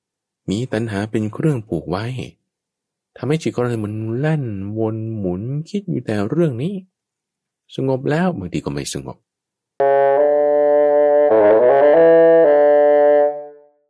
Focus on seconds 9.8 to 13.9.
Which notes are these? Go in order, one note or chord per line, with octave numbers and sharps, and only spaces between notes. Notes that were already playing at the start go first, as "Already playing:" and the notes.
Already playing: C#3
D3
A2
G#2
A2
B2
C#3
D3
E3
D3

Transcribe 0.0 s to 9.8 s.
มีตัณหาเป็นเครื่องผูกไว้ทำให้จิตของเรามันแล่นวนหมุนคิดอยู่แต่เรื่องนี้สงบแล้วบางทีก็ไม่สงบ